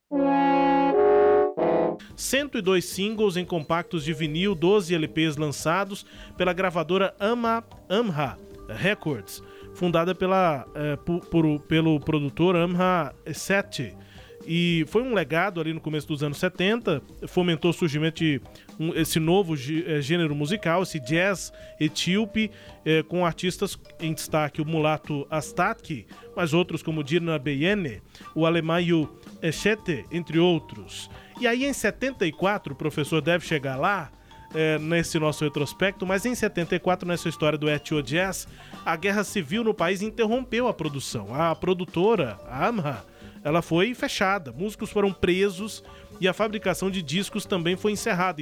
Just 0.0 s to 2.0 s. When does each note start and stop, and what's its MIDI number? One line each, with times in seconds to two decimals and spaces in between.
0.13 0.88 53
0.13 0.88 61
0.92 1.46 62
0.92 1.46 66
0.92 1.46 68
1.58 1.90 41
1.58 1.90 44
1.58 1.90 52
1.58 1.90 53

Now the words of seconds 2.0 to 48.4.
102 singles em compactos de vinil, 12 LPs lançados pela gravadora Ama Amha Records, fundada pela, é, por, por, pelo produtor Amha Seti. E foi um legado ali no começo dos anos 70, fomentou o surgimento de um, esse novo eh, gênero musical, esse jazz etíope, é, com artistas em destaque o mulato Astatki, mas outros como Dirna Beyene, o alemão Echete, entre outros. E aí em 74, o professor deve chegar lá, é, nesse nosso retrospecto, mas em 74, nessa história do Etio Jazz, a guerra civil no país interrompeu a produção. A produtora, a Amha, ela foi fechada, músicos foram presos e a fabricação de discos também foi encerrada.